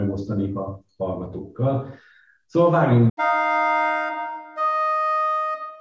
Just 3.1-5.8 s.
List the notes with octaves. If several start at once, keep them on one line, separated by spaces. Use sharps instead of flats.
D#4 F5
D#5